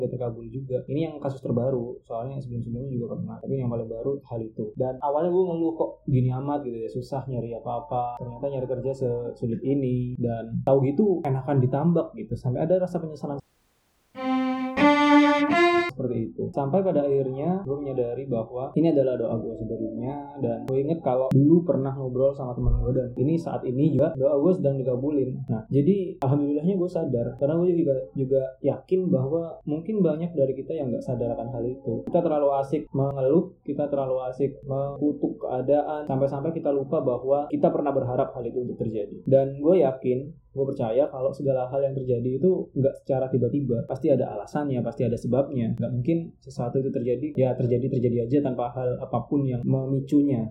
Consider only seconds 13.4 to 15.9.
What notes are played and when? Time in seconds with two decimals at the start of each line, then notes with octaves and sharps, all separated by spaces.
14.18 C4
14.80 D4
15.53 F4